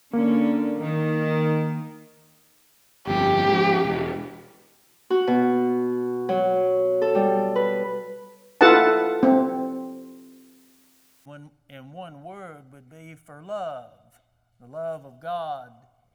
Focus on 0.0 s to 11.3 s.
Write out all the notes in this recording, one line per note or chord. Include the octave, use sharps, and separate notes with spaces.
D3 A#3 C#4
D#3
G1 F2 G4
G#2 F3
E1
F#4
B2
F#3
A4
G3
B4
E4 F4 A4 B4 F#5 A5
C4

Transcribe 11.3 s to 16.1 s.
one, in one word, would be for love the love of God